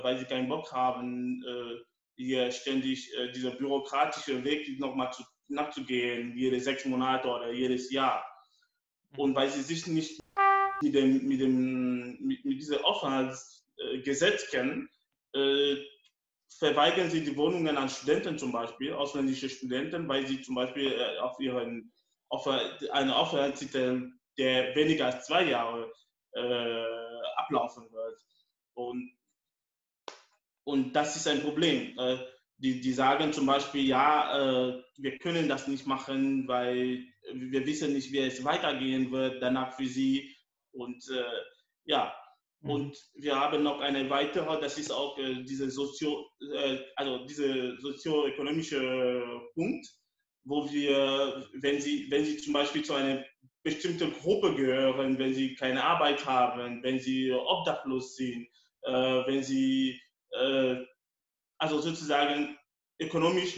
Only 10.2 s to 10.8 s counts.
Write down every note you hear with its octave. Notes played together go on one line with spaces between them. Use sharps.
G4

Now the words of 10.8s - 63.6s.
mit, dem, mit, dem, mit, mit diesem Aufenthaltsgesetz kennen, äh, verweigern sie die Wohnungen an Studenten zum Beispiel, ausländische Studenten, weil sie zum Beispiel äh, auf ihren auf einen Aufenthaltstitel, der weniger als zwei Jahre äh, ablaufen wird. Und und das ist ein Problem. Äh, die, die sagen zum Beispiel, ja, äh, wir können das nicht machen, weil wir wissen nicht, wie es weitergehen wird danach für sie. Und äh, ja. Und wir haben noch eine weitere, das ist auch äh, diese Sozio, äh, also diese sozioökonomische Punkt, wo wir, wenn sie, wenn sie zum Beispiel zu einer bestimmten Gruppe gehören, wenn sie keine Arbeit haben, wenn sie obdachlos sind, äh, wenn sie äh, also sozusagen ökonomisch